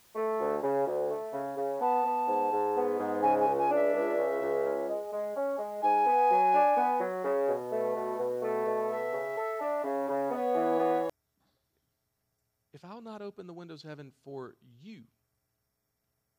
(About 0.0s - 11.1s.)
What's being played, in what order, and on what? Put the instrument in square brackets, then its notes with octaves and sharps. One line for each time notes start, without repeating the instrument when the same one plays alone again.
[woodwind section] A3
D2
C#3
D2
A3
C#3
C#3
[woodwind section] B3 [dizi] A5
[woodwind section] B3
G#2
G#2
B3
G#2
[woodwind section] C#3 [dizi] G#5
[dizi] G#5
[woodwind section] C#2
[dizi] G#5
[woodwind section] D4
[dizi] E5
[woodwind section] C#2
C#3
C#2
C#4
G#3
G#3
C#4
G#3
[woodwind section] G#2 [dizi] G#5
[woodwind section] B3
F#3
D4
B3
F#3
C#3
B2
A3
B2
B2
A3
B2
[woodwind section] A4 [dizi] E5
[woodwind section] C#3
A4
D4
C#3
C#3
[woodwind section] B3 [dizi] E5
[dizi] C#5
[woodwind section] E3
B3